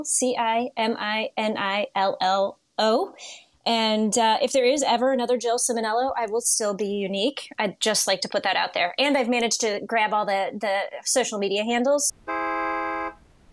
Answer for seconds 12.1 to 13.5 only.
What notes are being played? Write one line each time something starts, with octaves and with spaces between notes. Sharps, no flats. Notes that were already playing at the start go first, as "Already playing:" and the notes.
E4 G#4 C5